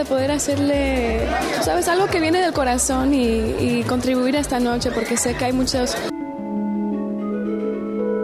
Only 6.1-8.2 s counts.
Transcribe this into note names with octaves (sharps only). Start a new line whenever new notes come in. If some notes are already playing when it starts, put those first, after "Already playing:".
Already playing: D4 E4
C#4
G#3
G#3
E4
C#4 F#4
G#3
G#4
G#3 B4
E4 A4
C#4 A4
F#4
G#3 A4
B4